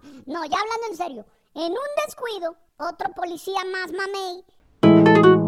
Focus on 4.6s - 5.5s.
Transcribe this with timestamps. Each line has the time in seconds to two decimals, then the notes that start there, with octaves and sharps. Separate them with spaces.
4.83 A2 E3 G#3 E4
5.06 A4
5.15 G#4
5.23 F#4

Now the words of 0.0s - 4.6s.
no, ya hablando en serio. En un descuido, otro policía más mamey